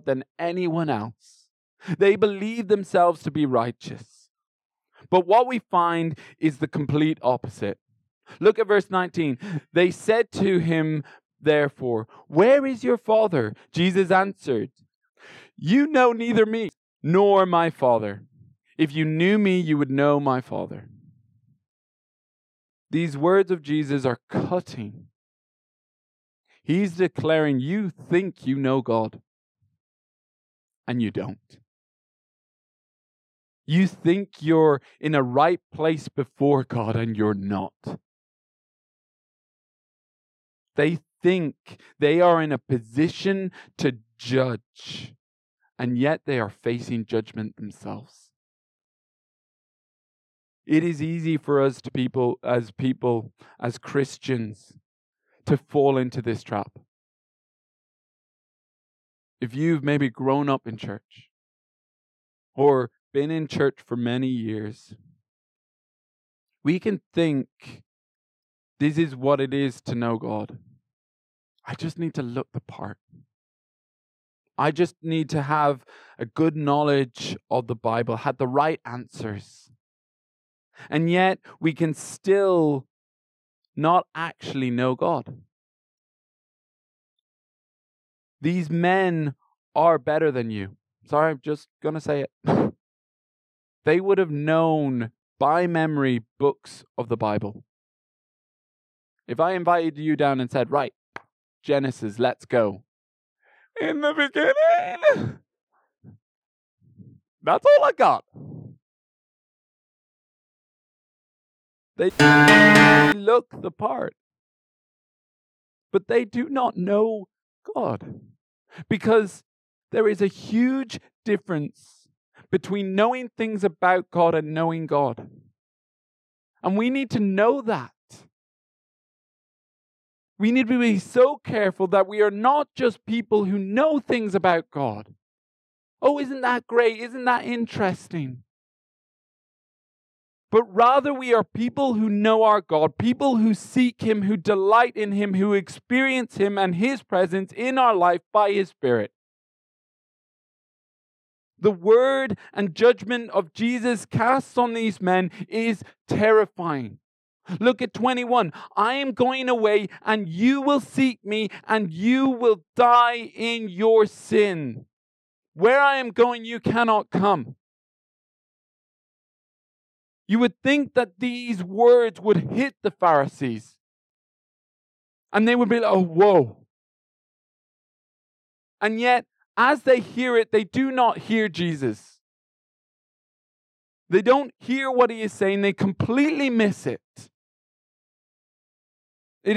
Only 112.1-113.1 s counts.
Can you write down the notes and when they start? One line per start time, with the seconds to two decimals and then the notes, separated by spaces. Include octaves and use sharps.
112.20 D3
112.48 G#3
112.75 D3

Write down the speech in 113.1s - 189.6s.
look the part but they do not know God. Because there is a huge difference between knowing things about God and knowing God. And we need to know that. We need to be so careful that we are not just people who know things about God. Oh, isn't that great? Isn't that interesting? but rather we are people who know our God, people who seek Him, who delight in Him, who experience Him and His presence in our life by His Spirit. The word and judgment of Jesus cast on these men is terrifying. Look at 21. I am going away, and you will seek me, and you will die in your sin. Where I am going, you cannot come. You would think that these words would hit the Pharisees. And they would be like, oh, whoa. And yet, as they hear it, they do not hear Jesus. They don't hear what he is saying, they completely miss it. It